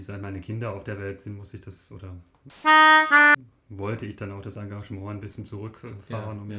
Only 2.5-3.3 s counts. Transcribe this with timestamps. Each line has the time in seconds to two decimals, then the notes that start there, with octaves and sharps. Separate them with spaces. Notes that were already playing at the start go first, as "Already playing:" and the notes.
2.66 D#4
3.11 D4